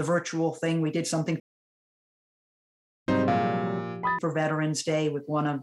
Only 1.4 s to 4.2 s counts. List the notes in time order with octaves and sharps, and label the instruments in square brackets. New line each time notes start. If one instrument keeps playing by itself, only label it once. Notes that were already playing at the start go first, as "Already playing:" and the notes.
[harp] G#2 [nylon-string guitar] C3 F#3 G3 [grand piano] C4 [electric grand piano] D#4 C5
[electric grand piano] A#2 [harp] F3 G4 [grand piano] F5
[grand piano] B5 D#6 A6